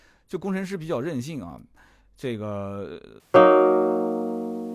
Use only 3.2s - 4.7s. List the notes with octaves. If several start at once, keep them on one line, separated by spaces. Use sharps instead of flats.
F#3 A#3 D#4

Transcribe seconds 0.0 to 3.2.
就工程师比较任性啊，这个